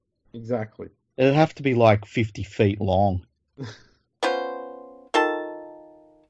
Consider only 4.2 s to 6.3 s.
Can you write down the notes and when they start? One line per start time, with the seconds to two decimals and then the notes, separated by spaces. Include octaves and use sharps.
4.23 B3 C#4 F4 C5
5.14 D#3 F4 A4 A5